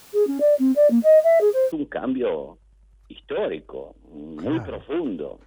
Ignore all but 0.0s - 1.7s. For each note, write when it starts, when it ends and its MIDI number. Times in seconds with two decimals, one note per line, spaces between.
0.13 0.25 68
0.27 0.38 61
0.40 0.54 74
0.59 0.71 60
0.76 0.90 74
0.90 0.99 58
1.03 1.19 75
1.24 1.39 76
1.41 1.49 68
1.53 1.65 72